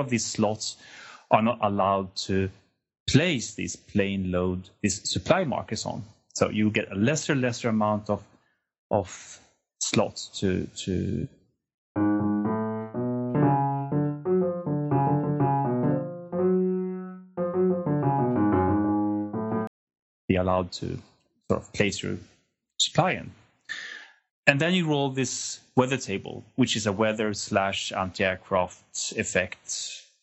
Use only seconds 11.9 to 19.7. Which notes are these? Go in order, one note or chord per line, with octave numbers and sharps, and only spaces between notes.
G#2
G#2
A2
B2
D3
C#3
D3
F#3
F3
D3
C#3
D3
D3
C#3
B2
D3
F3
F3
F#3
F3
F#3
F3
D3
C#3
B2
G#2
F#2
G#2
G#2
A2
A2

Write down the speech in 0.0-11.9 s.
of these slots are not allowed to place these plane load, these supply markers on. So you get a lesser, lesser amount of of slots to to